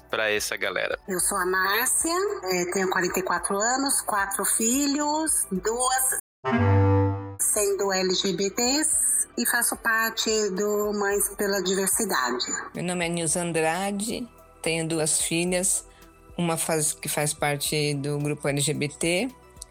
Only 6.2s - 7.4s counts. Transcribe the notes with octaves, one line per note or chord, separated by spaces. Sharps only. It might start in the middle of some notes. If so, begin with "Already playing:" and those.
C3
A#3
G2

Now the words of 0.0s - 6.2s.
para essa galera. Eu sou a Márcia, é, tenho 44 anos, quatro filhos, duas